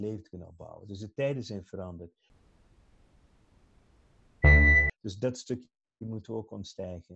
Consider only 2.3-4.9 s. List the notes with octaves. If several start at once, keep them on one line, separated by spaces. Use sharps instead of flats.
D2 B6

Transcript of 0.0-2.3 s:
leven te kunnen opbouwen. Dus de tijden zijn veranderd.